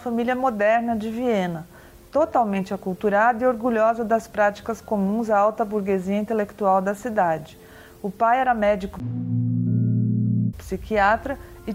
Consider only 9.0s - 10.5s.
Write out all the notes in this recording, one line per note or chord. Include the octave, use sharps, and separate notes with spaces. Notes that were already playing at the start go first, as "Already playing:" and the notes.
Already playing: A#2 B3
F3
A#2
F3
A#2 G#3
F3
A#2
F3